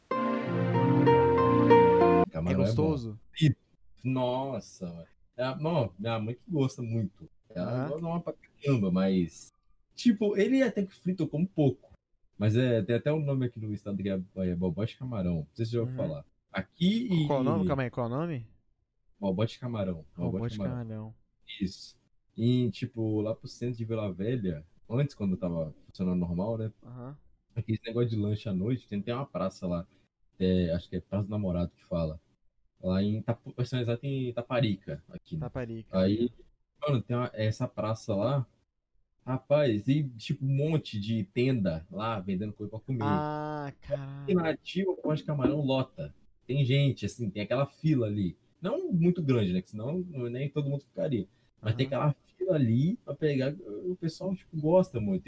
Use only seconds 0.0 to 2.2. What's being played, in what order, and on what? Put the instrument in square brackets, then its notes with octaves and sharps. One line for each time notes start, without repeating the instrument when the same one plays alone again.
[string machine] C3 A#3 D4 [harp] C5
[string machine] A#2 F3 C4
[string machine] C3 F3 D4 [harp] A#4
[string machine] F2 F3 C4 [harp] A#4
[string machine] A#2 A#3 D4 [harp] C5
[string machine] F2 F3 D4 [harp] A#4
[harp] F4